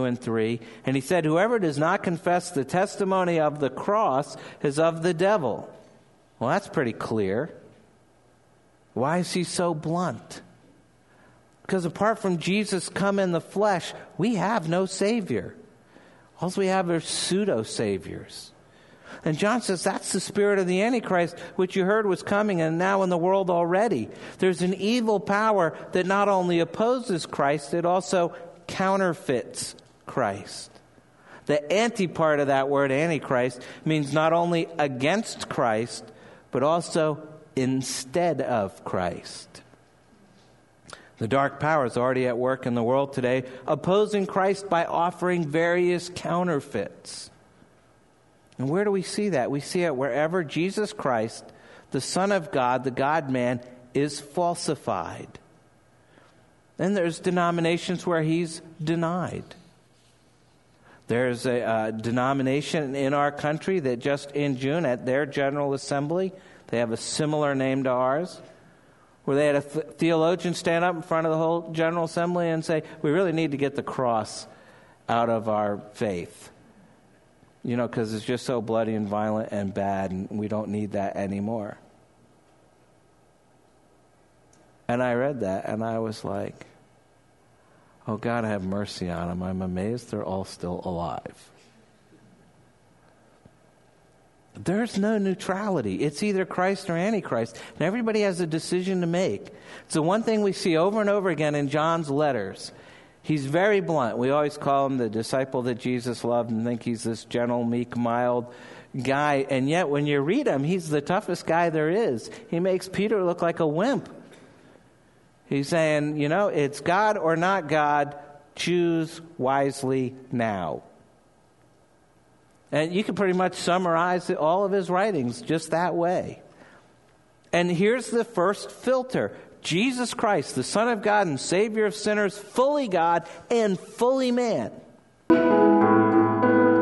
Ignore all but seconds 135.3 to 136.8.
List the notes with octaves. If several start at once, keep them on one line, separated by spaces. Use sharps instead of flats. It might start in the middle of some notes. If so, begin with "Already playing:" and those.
Already playing: B3 E4
G#3
A2
A2
B3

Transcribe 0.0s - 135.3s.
and 3. And he said, Whoever does not confess the testimony of the cross is of the devil. Well, that's pretty clear. Why is he so blunt? Because apart from Jesus come in the flesh, we have no Savior. All we have are pseudo Saviors. And John says that's the spirit of the Antichrist, which you heard was coming and now in the world already. There's an evil power that not only opposes Christ, it also counterfeits Christ. The anti part of that word, Antichrist, means not only against Christ, but also instead of Christ. The dark power is already at work in the world today, opposing Christ by offering various counterfeits. And where do we see that? We see it wherever Jesus Christ, the Son of God, the God man, is falsified. Then there's denominations where he's denied. There's a, a denomination in our country that just in June at their General Assembly, they have a similar name to ours, where they had a th- theologian stand up in front of the whole General Assembly and say, We really need to get the cross out of our faith you know, because it's just so bloody and violent and bad, and we don't need that anymore. And I read that, and I was like, oh, God, have mercy on them. I'm amazed they're all still alive. There's no neutrality. It's either Christ or Antichrist. And everybody has a decision to make. It's the one thing we see over and over again in John's letters He's very blunt. We always call him the disciple that Jesus loved and think he's this gentle, meek, mild guy. And yet, when you read him, he's the toughest guy there is. He makes Peter look like a wimp. He's saying, you know, it's God or not God. Choose wisely now. And you can pretty much summarize all of his writings just that way. And here's the first filter Jesus Christ, the Son of God and Savior of sinners, fully God and fully man.